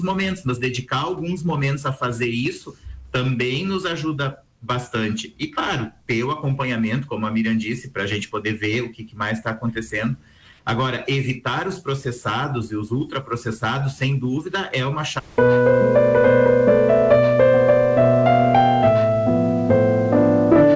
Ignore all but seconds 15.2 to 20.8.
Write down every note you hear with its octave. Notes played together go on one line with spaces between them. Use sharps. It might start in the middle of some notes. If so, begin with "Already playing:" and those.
B2 B4
C5
A3
D5
B4
B2 C5
B4
A3 D5
E5
B2 D5
C5
B3
D5
B2 E5
F5
B3
G5
A2 E5
F3 B3
A2 C5
F3 B3 D4
E4
D3 D4